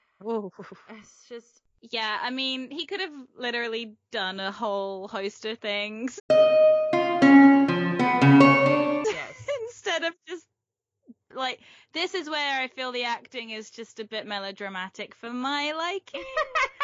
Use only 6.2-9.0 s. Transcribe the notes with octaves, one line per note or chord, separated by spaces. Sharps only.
D#5
F4
C#4
F3
B3
C#3
C#5
D4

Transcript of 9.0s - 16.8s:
Yes. instead of just like this is where I feel the acting is just a bit melodramatic for my liking.